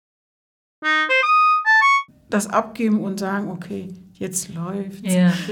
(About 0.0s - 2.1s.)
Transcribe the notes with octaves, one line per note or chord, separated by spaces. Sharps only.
D#4
C5
D#6
A5
C#6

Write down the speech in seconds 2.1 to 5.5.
das abgeben und sagen, okay, jetzt läuft's. Ja.